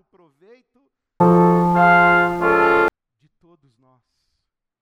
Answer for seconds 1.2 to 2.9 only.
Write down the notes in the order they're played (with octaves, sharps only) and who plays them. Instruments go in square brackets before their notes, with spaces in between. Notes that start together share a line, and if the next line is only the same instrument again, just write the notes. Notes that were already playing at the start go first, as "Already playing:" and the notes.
Already playing: [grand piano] F3 [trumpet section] D#4 F#4 A4
[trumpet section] F4 G#4 C5 F5
G#3 C#4 F4 A4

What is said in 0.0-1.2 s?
proveito